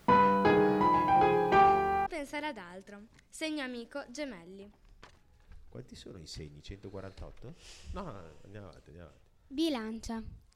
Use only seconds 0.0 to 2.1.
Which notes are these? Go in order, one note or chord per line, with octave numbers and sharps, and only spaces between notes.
G2 B4 B5
D#3 G#4 G#5
F3 B5
G#5
G5
F3
G#4 G#5
D2 G4 G5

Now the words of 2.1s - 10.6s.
pensare ad altro. Segno amico, gemelli. Quanti sono i segni? 148? No, no, no, andiamo avanti, andiamo avanti. Bilancia.